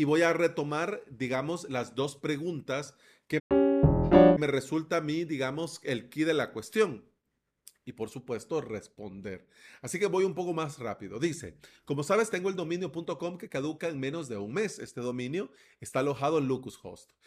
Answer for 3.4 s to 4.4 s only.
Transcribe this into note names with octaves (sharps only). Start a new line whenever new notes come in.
C#4 G4
E1
F3 G3 D4 F#4 C#5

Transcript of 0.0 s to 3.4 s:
voy a retomar, digamos, las dos preguntas que